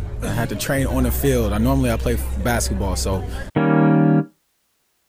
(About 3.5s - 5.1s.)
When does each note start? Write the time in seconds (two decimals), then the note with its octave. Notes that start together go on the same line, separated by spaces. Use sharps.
3.56 D#3 G3 A#3 C#4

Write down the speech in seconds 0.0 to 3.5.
I had to train on the field. I normally I play basketball, so